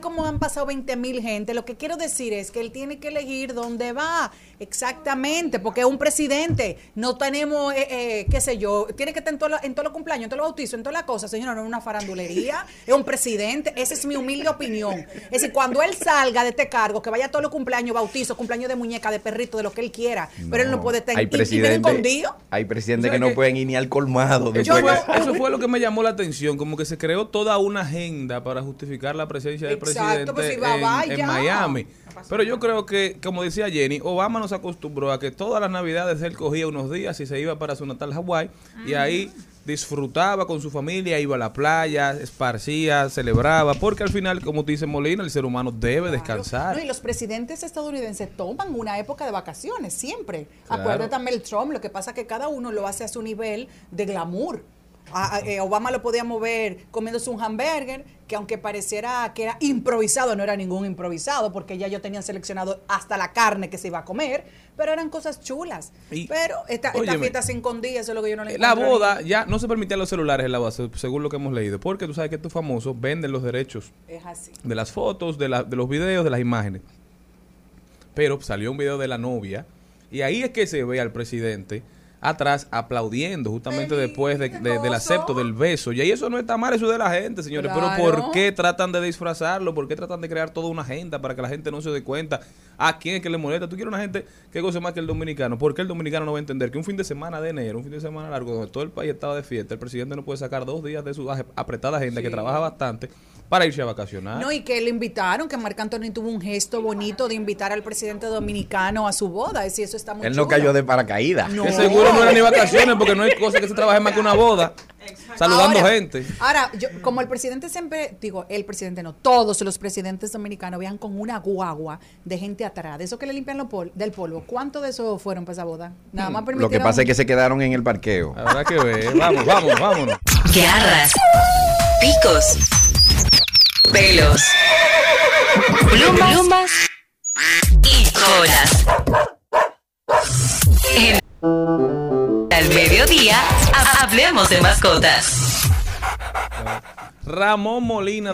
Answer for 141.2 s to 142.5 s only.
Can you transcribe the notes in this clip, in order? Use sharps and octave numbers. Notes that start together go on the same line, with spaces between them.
E3
E3
C3
D3
C3
A2